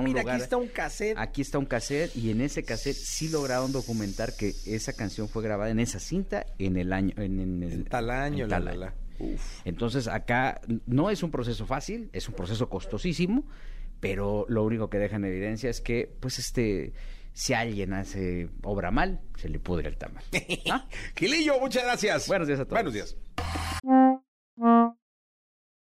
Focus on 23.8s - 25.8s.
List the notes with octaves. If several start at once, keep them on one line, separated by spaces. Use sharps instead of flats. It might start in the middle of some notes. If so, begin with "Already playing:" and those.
C4
A#3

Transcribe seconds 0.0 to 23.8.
un lugar. Aquí está un cassette. Aquí está un cassette y en ese cassette sí lograron documentar que esa canción fue grabada en esa cinta en el año, en, el tal año, la, la, Entonces acá no es un proceso fácil, es un proceso costosísimo, pero lo único que deja en evidencia es que, pues, este si alguien hace obra mal, se le pudre el tamal. ¿Ah? Gilillo, muchas gracias. Buenos días a todos. Buenos días.